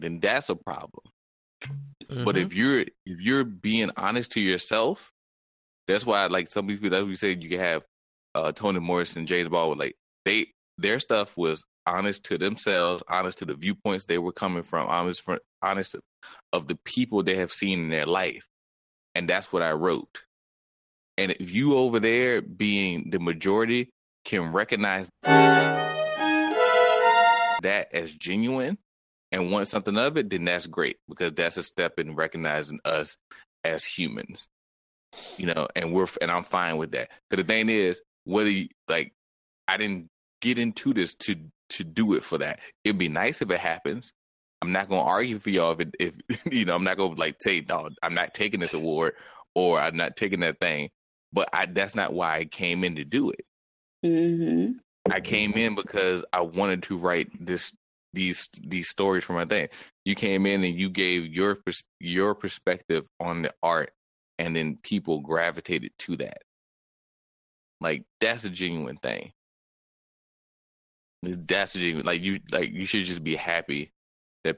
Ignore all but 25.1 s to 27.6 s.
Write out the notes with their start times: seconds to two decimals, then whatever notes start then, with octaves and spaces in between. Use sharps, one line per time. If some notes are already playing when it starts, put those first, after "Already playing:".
25.26 D#3 C#4 G4 G#4 F#5 A5
25.75 D#5
26.18 D#4 G#5
26.56 A4 B4 E5 F5
27.04 F5 A#5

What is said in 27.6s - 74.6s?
that as genuine and want something of it, then that's great because that's a step in recognizing us as humans. You know, and we're and I'm fine with that. Because the thing is, whether you, like I didn't get into this to to do it for that. It'd be nice if it happens. I'm not gonna argue for y'all if, it, if you know I'm not gonna like say no, I'm not taking this award or I'm not taking that thing. But I that's not why I came in to do it. Mm-hmm. I came in because I wanted to write this these these stories for my thing. You came in and you gave your your perspective on the art, and then people gravitated to that. Like that's a genuine thing. That's a genuine. Like you like you should just be happy that